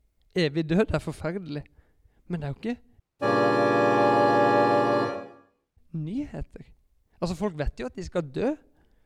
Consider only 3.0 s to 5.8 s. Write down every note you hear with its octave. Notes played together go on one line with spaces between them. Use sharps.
G2 A#2 C#3 C#4 D5 G#5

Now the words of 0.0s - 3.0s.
Evig død er forferdelig. Men det er jo ikke